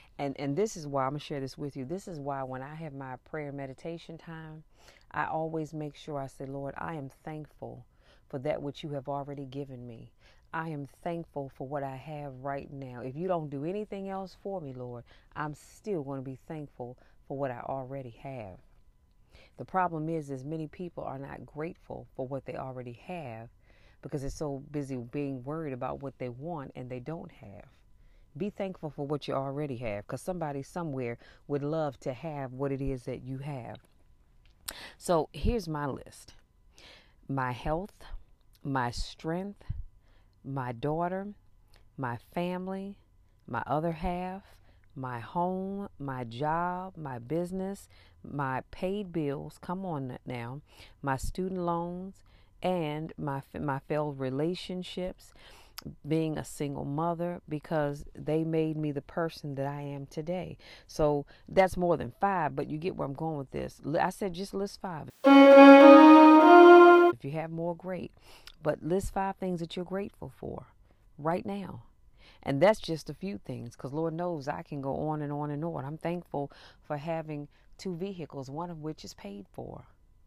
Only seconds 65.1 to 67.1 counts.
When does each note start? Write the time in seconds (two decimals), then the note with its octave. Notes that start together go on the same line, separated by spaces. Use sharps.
65.25 C#4
65.55 C#4
65.84 D#4
66.42 F4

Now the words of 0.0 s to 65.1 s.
And and this is why I'm going to share this with you. This is why when I have my prayer meditation time, I always make sure I say, "Lord, I am thankful for that which you have already given me. I am thankful for what I have right now. If you don't do anything else for me, Lord, I'm still going to be thankful for what I already have." The problem is, is many people are not grateful for what they already have because they're so busy being worried about what they want and they don't have. Be thankful for what you already have because somebody somewhere would love to have what it is that you have. So here's my list my health, my strength, my daughter, my family, my other half, my home, my job, my business, my paid bills, come on now, my student loans, and my my failed relationships, being a single mother because they made me the person that I am today. So that's more than 5, but you get where I'm going with this. I said just list 5.